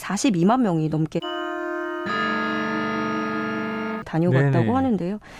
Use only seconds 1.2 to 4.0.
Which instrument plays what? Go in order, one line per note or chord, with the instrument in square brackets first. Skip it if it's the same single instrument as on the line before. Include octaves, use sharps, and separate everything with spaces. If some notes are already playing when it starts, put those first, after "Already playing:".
[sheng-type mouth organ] D#4 F4 [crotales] F#7
[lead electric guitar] G3 A3 [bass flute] D#4 [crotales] D#6 G#6 A6 [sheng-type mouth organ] F6